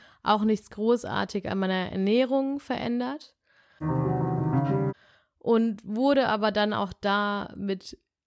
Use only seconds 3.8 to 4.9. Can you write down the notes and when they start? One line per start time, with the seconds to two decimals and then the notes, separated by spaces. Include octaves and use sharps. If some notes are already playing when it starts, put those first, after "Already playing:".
Already playing: E2 D#3
3.89 C3
4.05 F#3
4.21 E2
4.37 D#3
4.53 C#3
4.69 G3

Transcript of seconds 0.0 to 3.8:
auch nichts großartig an meiner Ernährung verändert